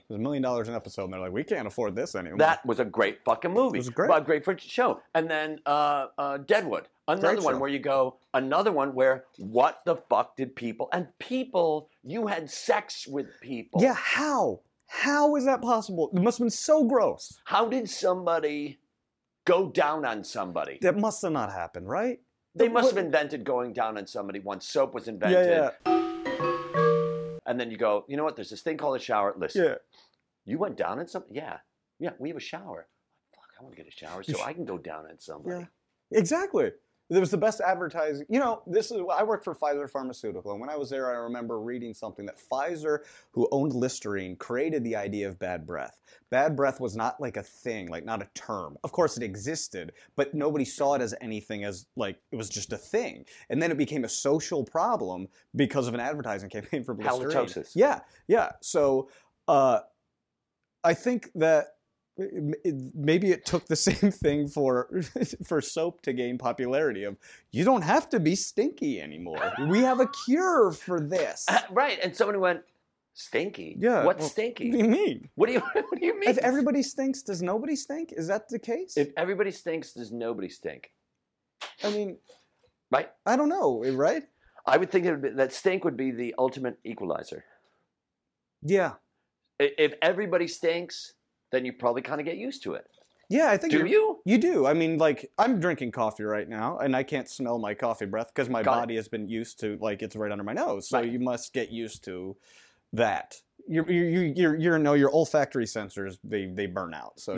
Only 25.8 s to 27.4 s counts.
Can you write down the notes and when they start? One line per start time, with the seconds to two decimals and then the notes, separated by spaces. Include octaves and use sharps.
25.86 E4 F#4 F#5
26.25 C#4 C5
26.40 D3 F4
26.74 E3 A#4 D6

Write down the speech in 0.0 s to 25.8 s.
It was a million dollars an episode, and they're like, we can't afford this anymore. That was a great fucking movie. It was great. A great show. And then uh, uh, Deadwood, another Great one show. where you go, another one where what the fuck did people and people you had sex with people. yeah. How? How is that possible? It must have been so gross. How did somebody go down on somebody? That must have not happened, right? They must What- have invented going down on somebody once soap was invented, yeah.